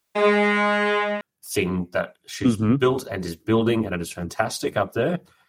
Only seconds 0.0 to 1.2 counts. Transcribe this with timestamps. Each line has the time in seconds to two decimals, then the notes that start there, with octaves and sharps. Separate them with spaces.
0.16 G#3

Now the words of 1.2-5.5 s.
thing that she's Mhm. built and is building, and it is fantastic up there.